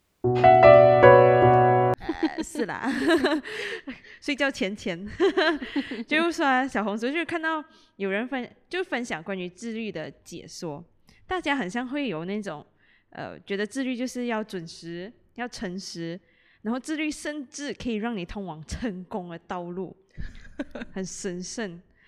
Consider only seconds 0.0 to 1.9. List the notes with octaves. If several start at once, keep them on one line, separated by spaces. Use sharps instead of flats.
B2
E5 F#5
B2 D5 E5
B2 B4 C#5
B2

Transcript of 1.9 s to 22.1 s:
呃，是啦，睡觉前前就刷小红书，就是看到有人分就分享关于自律的解说，大家很像会有那种呃，觉得自律就是要准时、要诚实，然后自律甚至可以让你通往成功的道路，很神圣。